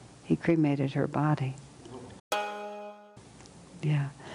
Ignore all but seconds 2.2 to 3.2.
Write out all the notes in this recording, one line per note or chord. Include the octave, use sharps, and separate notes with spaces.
G#3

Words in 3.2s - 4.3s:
Yeah.